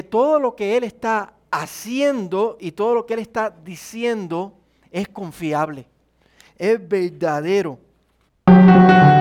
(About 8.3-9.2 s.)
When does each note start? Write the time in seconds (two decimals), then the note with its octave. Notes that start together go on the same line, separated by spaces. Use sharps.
8.47 F#3 G4
8.68 F#4
8.75 F#3
8.89 F#4
9.02 D3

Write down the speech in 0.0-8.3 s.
todo lo que él está haciendo y todo lo que él está diciendo es confiable, es verdadero,